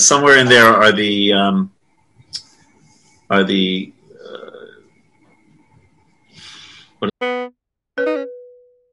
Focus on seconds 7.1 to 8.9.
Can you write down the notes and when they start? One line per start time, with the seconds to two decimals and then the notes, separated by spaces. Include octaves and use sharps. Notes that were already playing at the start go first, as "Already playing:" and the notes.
7.21 B3
7.97 C#4 B4
8.06 D#4
8.16 C#4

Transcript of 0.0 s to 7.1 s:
somewhere in there are the um, are the what